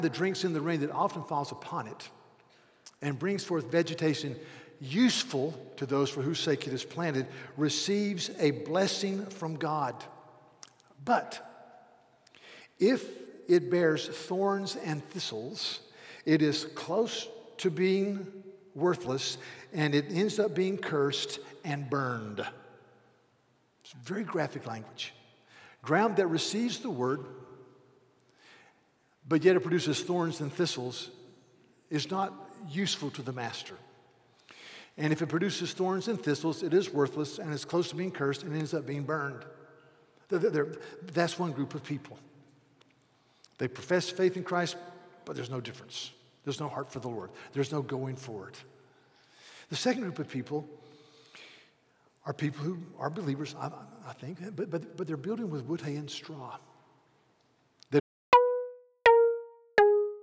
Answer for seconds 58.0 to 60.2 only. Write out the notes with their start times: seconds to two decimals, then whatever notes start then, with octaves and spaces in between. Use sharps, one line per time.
58.33 B4
59.06 A#4
59.78 G#4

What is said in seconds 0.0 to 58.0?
that drinks in the rain that often falls upon it and brings forth vegetation useful to those for whose sake it is planted receives a blessing from God. But if it bears thorns and thistles, it is close to being worthless and it ends up being cursed and burned. It's very graphic language. Ground that receives the word, but yet it produces thorns and thistles, is not useful to the master. And if it produces thorns and thistles, it is worthless and is close to being cursed and ends up being burned. That's one group of people. They profess faith in Christ, but there's no difference. There's no heart for the Lord. There's no going forward. The second group of people are people who are believers, I, I think, but, but, but they're building with wood, hay, and straw. They